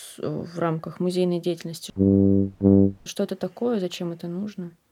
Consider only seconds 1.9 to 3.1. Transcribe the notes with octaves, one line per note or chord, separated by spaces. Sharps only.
G2
G2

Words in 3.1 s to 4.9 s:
Что это такое, зачем это нужно?